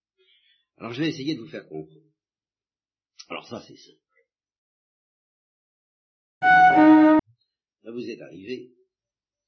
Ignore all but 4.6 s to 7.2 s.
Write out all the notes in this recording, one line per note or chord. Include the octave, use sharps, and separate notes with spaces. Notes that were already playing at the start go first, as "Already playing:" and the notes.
F#5
D#4